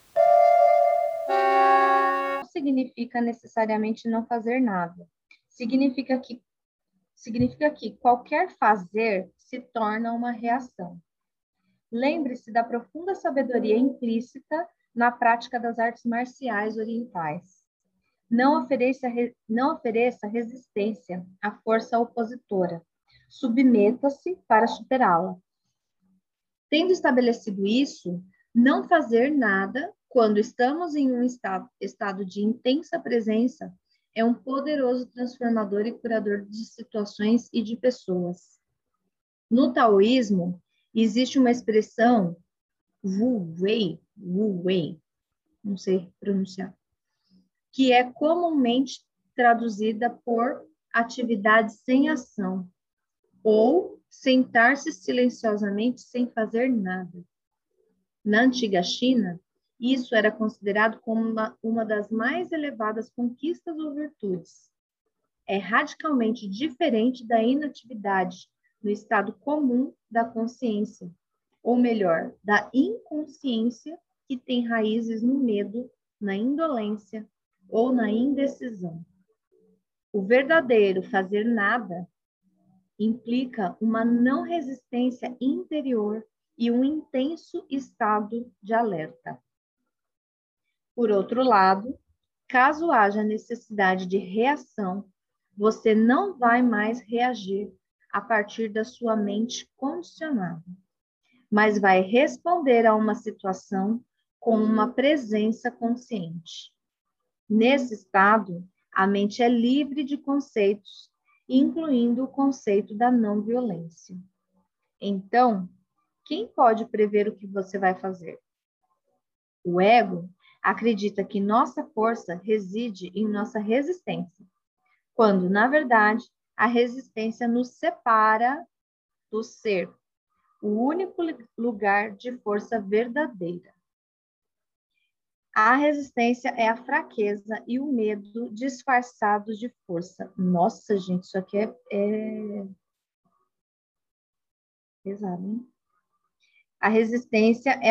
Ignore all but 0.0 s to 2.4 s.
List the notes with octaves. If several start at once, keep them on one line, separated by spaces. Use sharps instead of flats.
D5 E5 F5
C#4 F#4 G4 C#5 G5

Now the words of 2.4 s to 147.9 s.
significa necessariamente não fazer nada. Significa que significa que qualquer fazer se torna uma reação. Lembre-se da profunda sabedoria implícita na prática das artes marciais orientais. Não ofereça, não ofereça resistência à força opositora. Submeta-se para superá-la. Tendo estabelecido isso, não fazer nada quando estamos em um estado, estado de intensa presença é um poderoso transformador e curador de situações e de pessoas. No taoísmo, existe uma expressão Wu Wei, Wu Wei, não sei pronunciar, que é comumente traduzida por atividade sem ação, ou sentar-se silenciosamente sem fazer nada. Na antiga China, isso era considerado como uma, uma das mais elevadas conquistas ou virtudes. É radicalmente diferente da inatividade no estado comum da consciência, ou melhor, da inconsciência que tem raízes no medo, na indolência, ou na indecisão. O verdadeiro fazer nada implica uma não resistência interior e um intenso estado de alerta. Por outro lado, caso haja necessidade de reação, você não vai mais reagir a partir da sua mente condicionada, mas vai responder a uma situação com uma presença consciente. Nesse estado, a mente é livre de conceitos, incluindo o conceito da não violência. Então, quem pode prever o que você vai fazer? O ego acredita que nossa força reside em nossa resistência, quando, na verdade, a resistência nos separa do ser, o único lugar de força verdadeira. A resistência é a fraqueza e o medo disfarçados de força. Nossa, gente, isso aqui é, é... pesado, hein? A resistência é